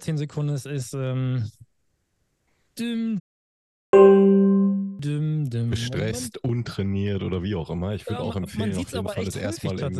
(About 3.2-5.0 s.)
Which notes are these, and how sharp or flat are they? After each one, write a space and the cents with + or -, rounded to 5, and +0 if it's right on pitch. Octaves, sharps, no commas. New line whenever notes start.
G3 +0 C5 +0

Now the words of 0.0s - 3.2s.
10 Sekunden ist, ist ähm, dim,